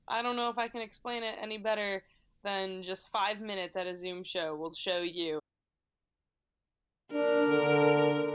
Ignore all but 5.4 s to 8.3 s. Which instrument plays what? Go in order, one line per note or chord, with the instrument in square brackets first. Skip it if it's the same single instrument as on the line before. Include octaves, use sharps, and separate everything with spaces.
[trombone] D4 [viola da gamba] A#4
[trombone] D3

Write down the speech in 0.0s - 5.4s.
I don't know if I can explain it any better than just five minutes at a Zoom show will show you.